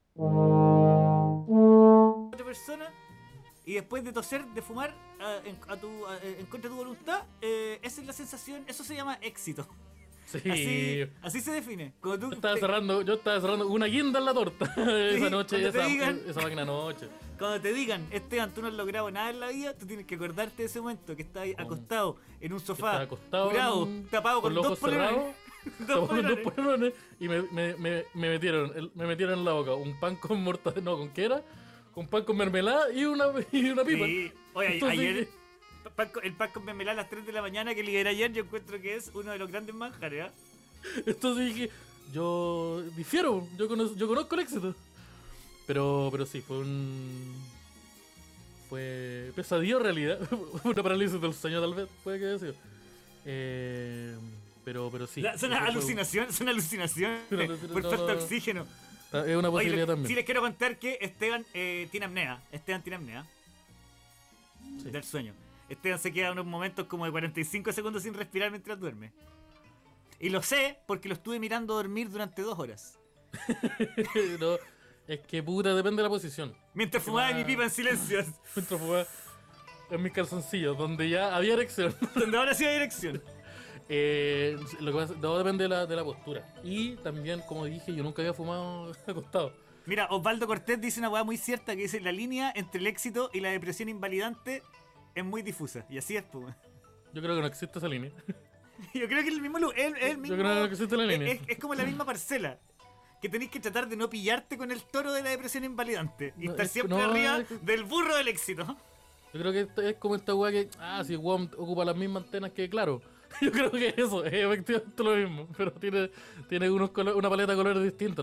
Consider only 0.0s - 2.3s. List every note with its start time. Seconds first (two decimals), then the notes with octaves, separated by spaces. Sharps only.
0.19 G#2 D#3
1.50 A3